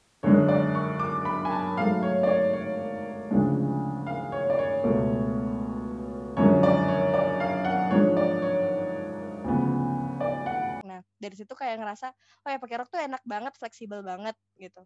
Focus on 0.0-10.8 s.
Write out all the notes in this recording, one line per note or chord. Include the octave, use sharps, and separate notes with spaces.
F#2 D3 G#3 D4 C#5
D5
C#6
D6
B5
G#5
A5
G#2 F#3 A3 F5
C#5
D5
C#5
C#5
D2 C#3 F3 G#3 D4
F5
C#5
D5
C#5
C#2 B2 A3
F#2 D3 F3 G#3 C#4 C#5
D5
C#5
D5
F5
F#5
G#2 F3 G#3 D4 C#5
D5
C#5
D2 C#3 F3 B3
D5
F#5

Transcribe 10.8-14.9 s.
Nah, dari situ kayak ngerasa oh ya pakai rok tuh enak banget, fleksibel banget gitu.